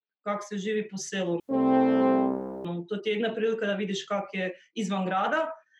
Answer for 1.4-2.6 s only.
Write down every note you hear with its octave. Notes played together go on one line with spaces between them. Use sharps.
C2 C3 G3 A3 C4